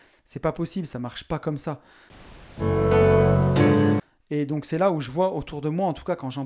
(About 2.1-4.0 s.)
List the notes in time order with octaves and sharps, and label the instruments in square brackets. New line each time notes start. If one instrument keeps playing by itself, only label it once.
[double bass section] F#1 F#3 [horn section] E3 A3
[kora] B3 A4
[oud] G#2 [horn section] D3 [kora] F3 C#5